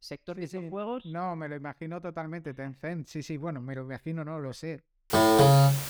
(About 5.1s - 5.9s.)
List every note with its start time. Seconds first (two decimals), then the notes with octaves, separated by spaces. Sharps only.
5.13 A2
5.39 C#3